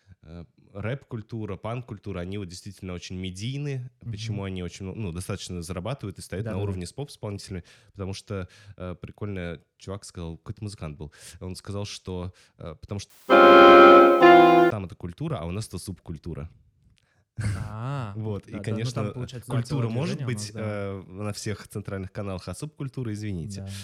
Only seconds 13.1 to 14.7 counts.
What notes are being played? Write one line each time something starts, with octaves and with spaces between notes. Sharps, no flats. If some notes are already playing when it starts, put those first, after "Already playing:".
G3 G#3 C4 C#4 F4
E3 C4 F4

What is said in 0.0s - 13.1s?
э, рэп-культура, панк-культура, они вот действительно очень медийны. Почему они очень, ну, достаточно зарабатывают и стоят на Да-да-да. уровне с поп-исполнителями? Потому что э, прикольно чувак сказал, какой-то музыкант был, он сказал, что э, потому что